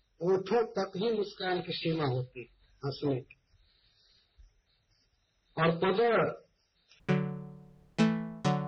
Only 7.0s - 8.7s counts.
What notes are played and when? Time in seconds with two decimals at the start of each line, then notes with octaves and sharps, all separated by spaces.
7.09 D3 F#3
7.98 E3 A3
8.45 D3 F#3